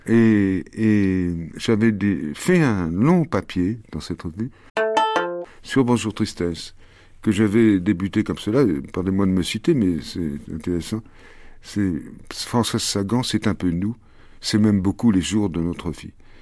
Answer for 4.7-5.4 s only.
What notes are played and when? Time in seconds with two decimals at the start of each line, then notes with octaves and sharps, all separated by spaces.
4.77 A3
4.97 A4
5.16 F3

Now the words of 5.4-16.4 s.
sur Bonjour Tristesse, que j'avais débuté comme cela. Pardonnez-moi de me citer, mais c'est intéressant. C'est François Sagan, c'est un peu nous. C'est même beaucoup les jours de notre vie.